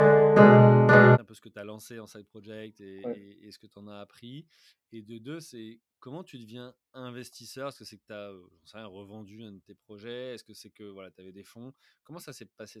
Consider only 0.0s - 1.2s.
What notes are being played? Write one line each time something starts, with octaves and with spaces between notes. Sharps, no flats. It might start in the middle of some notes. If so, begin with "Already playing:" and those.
Already playing: D3 G#3 D4 G#4
B2 G#3 D4
B2 G#3 D4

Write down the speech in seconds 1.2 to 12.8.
un peu ce que tu as lancé en side project et, ce que tu en as appris? Et de deux, c'est comment tu deviens investisseur? Est-ce que c'est que tu as sais, revendu un de tes projets? Est-ce que c'est que voilà, tu avais des fonds? Comment ça s'est passé